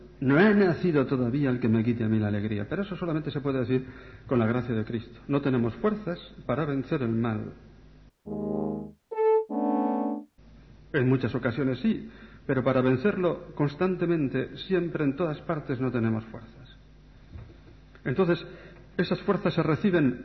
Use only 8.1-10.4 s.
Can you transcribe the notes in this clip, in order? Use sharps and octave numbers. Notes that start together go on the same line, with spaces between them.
D#2 G#3
A4
A3 B3 C#4 D4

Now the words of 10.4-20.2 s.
En muchas ocasiones sí, pero para vencerlo constantemente, siempre en todas partes no tenemos fuerzas. Entonces, esas fuerzas se reciben